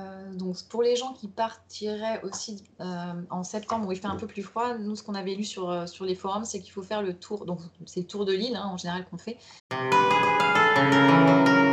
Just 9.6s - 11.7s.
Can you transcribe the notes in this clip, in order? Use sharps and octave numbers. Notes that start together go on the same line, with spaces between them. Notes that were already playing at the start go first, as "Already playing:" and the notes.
C3
B4
G#4
G#4
F5
A4
C#3
A#4
E3
F#3
A#4